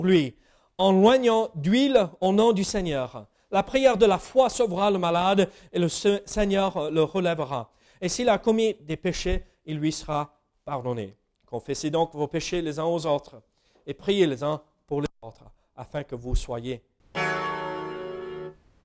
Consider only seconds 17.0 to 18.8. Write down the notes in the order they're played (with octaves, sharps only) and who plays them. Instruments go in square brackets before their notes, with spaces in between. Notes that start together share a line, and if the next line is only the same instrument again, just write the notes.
[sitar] D#2 F#3 A4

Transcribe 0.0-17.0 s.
lui, en loignant d'huile au nom du Seigneur. La prière de la foi sauvera le malade et le Seigneur le relèvera. Et s'il a commis des péchés, il lui sera pardonné. Confessez donc vos péchés les uns aux autres et priez les uns pour les autres, afin que vous soyez